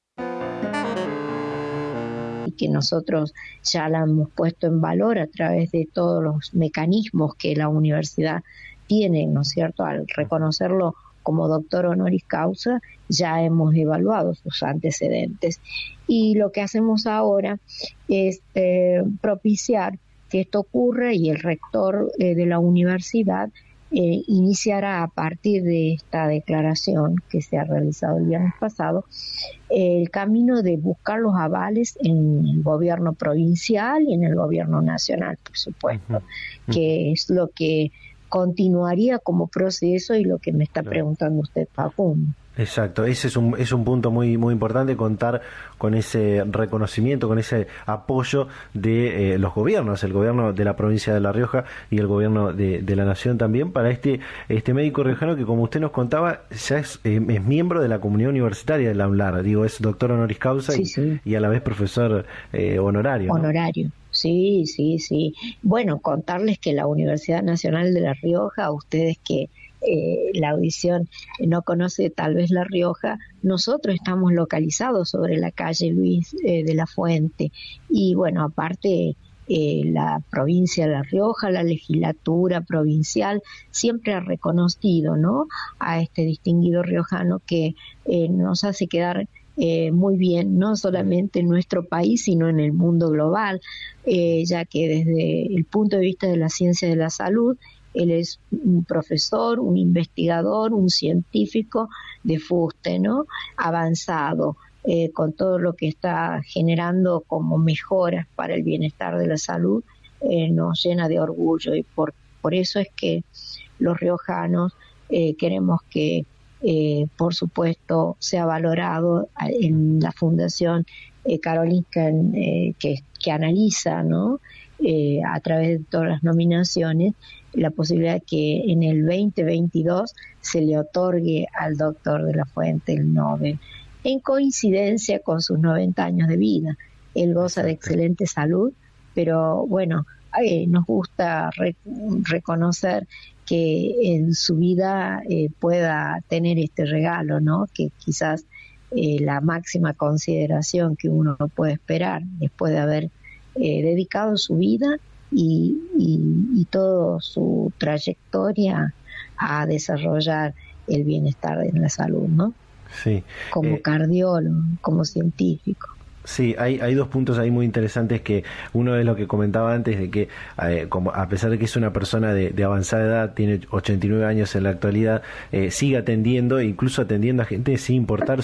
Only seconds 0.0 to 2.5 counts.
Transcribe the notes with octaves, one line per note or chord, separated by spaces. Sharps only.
F3 B3
A#1
G#3
D4
G#1 A#3
F#3
D3 G#4
A#2
D2
D2
A#2 D4
D3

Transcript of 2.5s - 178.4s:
y que nosotros ya la hemos puesto en valor a través de todos los mecanismos que la universidad tiene, ¿no es cierto? Al reconocerlo como doctor honoris causa, ya hemos evaluado sus antecedentes. Y lo que hacemos ahora es eh, propiciar que esto ocurra y el rector eh, de la universidad eh, iniciará a partir de esta declaración que se ha realizado el viernes pasado el camino de buscar los avales en el gobierno provincial y en el gobierno nacional, por supuesto, que es lo que continuaría como proceso y lo que me está preguntando usted, Facundo. Exacto, ese es un, es un punto muy, muy importante, contar con ese reconocimiento, con ese apoyo de eh, los gobiernos, el gobierno de la provincia de La Rioja y el gobierno de, la nación también, para este, este médico riojano que, como usted nos contaba, ya es, eh, es miembro de la comunidad universitaria de la UNLAR, digo, es doctor honoris causa y, a la vez profesor eh, honorario. Honorario. Sí, sí, sí. Bueno, contarles que la Universidad Nacional de La Rioja, ustedes que eh, la audición no conoce tal vez La Rioja, nosotros estamos localizados sobre la calle Luis eh, de la Fuente y bueno, aparte eh, la provincia de La Rioja, la legislatura provincial siempre ha reconocido ¿no? a este distinguido riojano que nos hace quedar muy bien, no solamente en nuestro país, sino en el mundo global, ya que desde el punto de vista de la ciencia de la salud, él es un profesor, un investigador, un científico de fuste, ¿no? Avanzado, eh, con todo lo que está generando como mejoras para el bienestar de la salud, eh, nos llena de orgullo y por, por eso es que los riojanos eh, queremos que, por supuesto, sea valorado en la Fundación Carolinska que, que analiza, ¿no? a través de todas las nominaciones, la posibilidad de que en el 2022 se le otorgue al doctor de la Fuente el Nobel, en coincidencia con sus 90 años de vida. Él goza de excelente salud, pero bueno, eh, nos gusta reconocer que en su vida eh, pueda tener este regalo, ¿no? Que quizás eh, la máxima consideración que uno puede esperar después de haber dedicado su vida y, y, toda su trayectoria a desarrollar el bienestar en la salud, ¿no? Sí. Como eh, cardiólogo, como científico. Sí, hay, hay dos puntos ahí muy interesantes que uno es lo que comentaba antes de que eh, como a pesar de que es una persona de, avanzada edad, tiene 89 años en la actualidad, eh, sigue atendiendo, incluso atendiendo a gente sin importar